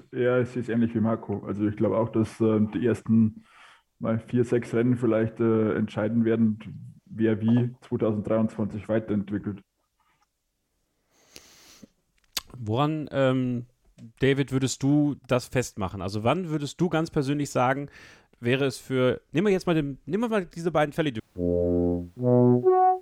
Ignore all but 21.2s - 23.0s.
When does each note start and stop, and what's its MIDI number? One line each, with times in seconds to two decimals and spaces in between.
21.39 22.02 41
22.20 22.54 47
22.66 22.92 66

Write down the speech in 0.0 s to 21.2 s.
Ja, es ist ähnlich wie Marco. Also ich glaube auch, dass äh, die ersten mal vier, sechs Rennen vielleicht äh, entscheiden werden, wer wie 2023 weiterentwickelt. Woran ähm, David, würdest du das festmachen? Also wann würdest du ganz persönlich sagen, wäre es für, nehmen wir jetzt mal, den, nehmen wir mal diese beiden Fälle, die